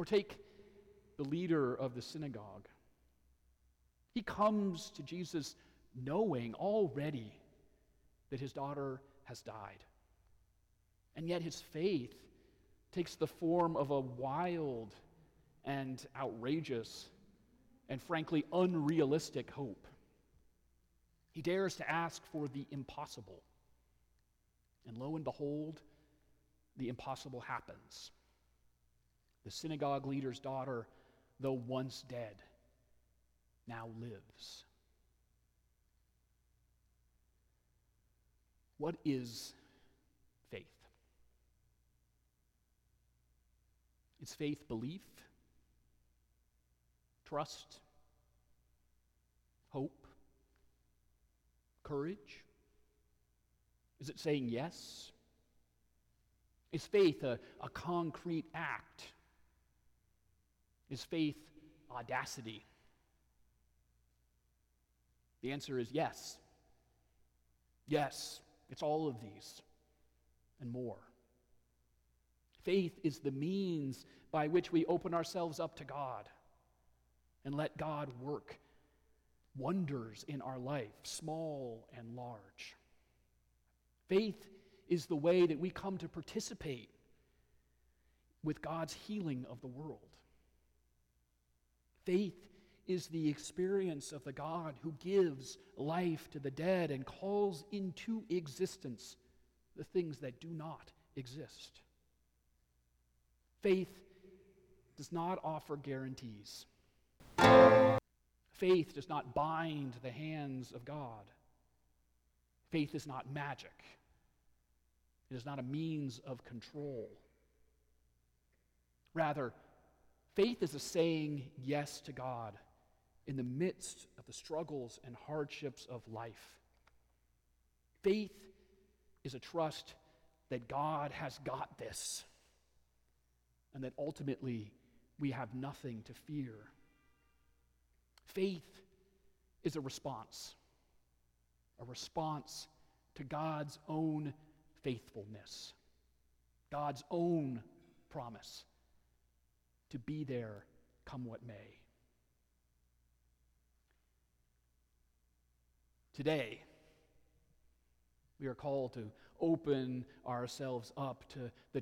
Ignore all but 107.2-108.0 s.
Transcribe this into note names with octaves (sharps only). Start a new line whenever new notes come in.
A2 F3 C4